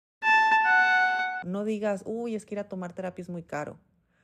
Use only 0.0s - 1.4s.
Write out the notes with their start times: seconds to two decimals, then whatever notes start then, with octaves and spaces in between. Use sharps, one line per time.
0.24 A5
0.65 F#5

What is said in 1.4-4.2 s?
No digas, uy, es que ir a tomar terapia es muy caro.